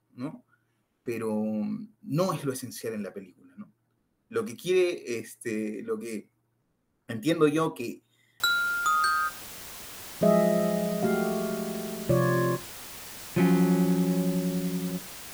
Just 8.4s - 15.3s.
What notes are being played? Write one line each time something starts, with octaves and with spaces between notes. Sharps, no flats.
F6
D#6
G6
F3 F#3 G#3 G#4 D#5 E5
A3 F#4 G4 F5
C3 F3 F4 C#5 D5
F3 F#3 C#4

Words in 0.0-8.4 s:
¿no? Pero no es lo esencial en la película, ¿no? Lo que quiere, este, lo que entiendo yo que